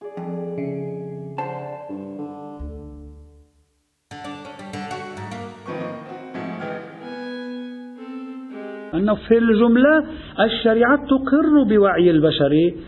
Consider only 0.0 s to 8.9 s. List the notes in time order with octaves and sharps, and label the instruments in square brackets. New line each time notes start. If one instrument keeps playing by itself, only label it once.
[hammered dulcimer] G#4 D5
[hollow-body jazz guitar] F2
[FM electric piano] C#3 [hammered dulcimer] E5
[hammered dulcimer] D3 [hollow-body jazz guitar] C5 A5
[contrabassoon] G2
D3
[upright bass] D2
[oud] D3
D4
C#4
G3
D3
F#4
G#2
A#3
[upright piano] A1 D#3 F3 B4 C5 C#6
A#3 D#5
C4 F#4
G#2 F3 G#3 A3
A1 E3 G#3 G4 F6
[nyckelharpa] B3 G#5
C4 A4
G#3 G4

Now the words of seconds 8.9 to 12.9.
أنه في الجملة الشريعة تقر بوعي البشر